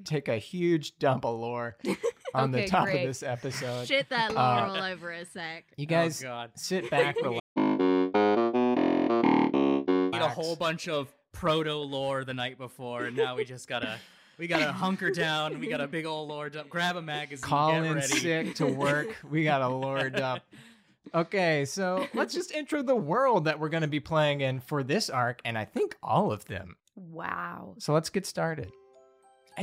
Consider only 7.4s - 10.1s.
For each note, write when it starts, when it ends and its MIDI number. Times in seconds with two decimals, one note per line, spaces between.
7.56 7.74 32
7.79 8.05 42
8.14 8.35 44
8.36 8.48 46
8.54 8.74 47
8.76 9.05 29
9.09 9.22 46
9.23 9.46 27
9.53 9.78 37
9.88 10.08 42